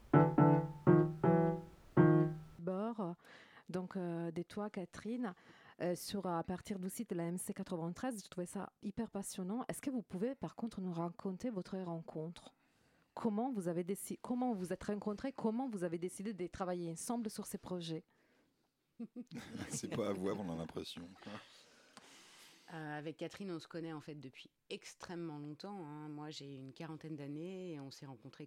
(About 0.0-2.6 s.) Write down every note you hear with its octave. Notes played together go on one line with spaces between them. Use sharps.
D3 E3
D3 E3
D#3 F3
E3 F#3
D#3 F3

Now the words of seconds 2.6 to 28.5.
bords, donc euh, des toi, Catherine. Euh, sur, à partir du site de la MC93, je trouvais ça hyper passionnant. Est-ce que vous pouvez par contre nous raconter votre rencontre? Comment vous avez décidé, comment vous êtes rencontrés, comment vous avez décidé de travailler ensemble sur ces projets? C'est pas à voir, on a l'impression. Euh, avec Catherine, on se connaît en fait depuis extrêmement longtemps. Hein. Moi, j'ai une quarantaine d'années et on s'est rencontrés